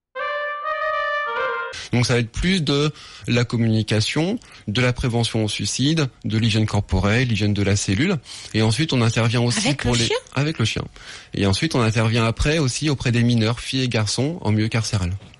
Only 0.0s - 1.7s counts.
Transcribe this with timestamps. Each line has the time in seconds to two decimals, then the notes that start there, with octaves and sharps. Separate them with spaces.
0.15 C5
0.19 D5
0.64 D#5
0.73 D5
0.81 D#5
0.92 D5
1.27 A#4
1.37 C5
1.47 A#4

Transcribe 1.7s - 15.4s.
Donc ça va être plus de la communication, de la prévention au suicide, de l'hygiène corporelle, l'hygiène de la cellule. Et ensuite on intervient aussi Avec pour le les chien? Avec le chien. Et ensuite on intervient après aussi auprès des mineurs, filles et garçons, en milieu carcéral.